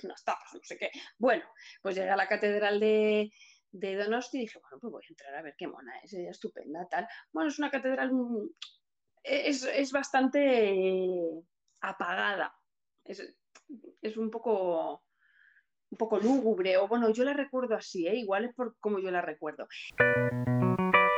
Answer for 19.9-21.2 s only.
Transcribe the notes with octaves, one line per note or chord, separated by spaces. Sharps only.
B2 B4 D5
B2
B2
B2
F#3
F#3
F#3 B4 D5